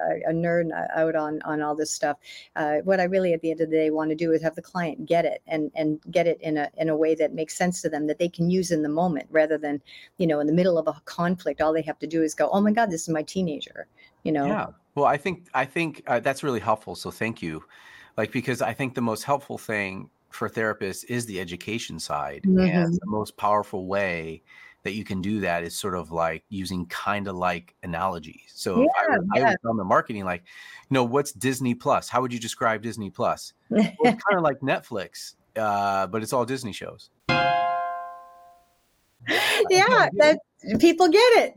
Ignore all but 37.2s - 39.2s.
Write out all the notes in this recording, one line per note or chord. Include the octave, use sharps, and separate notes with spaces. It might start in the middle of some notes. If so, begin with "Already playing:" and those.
C5 F5 G#5